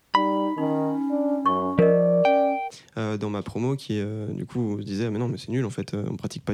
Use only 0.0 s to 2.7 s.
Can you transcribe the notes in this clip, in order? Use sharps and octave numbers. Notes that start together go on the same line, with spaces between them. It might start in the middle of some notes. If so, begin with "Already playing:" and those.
G3 D#4 B5
D#3 C#4 D#4
D4
F#2 C#6
F3 A#4 D5 D#5
C#4 G5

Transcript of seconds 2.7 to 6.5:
euh, dans ma promo qui, du coup, se disaient, Ah, mais non, mais c'est nul, en fait, on pratique pas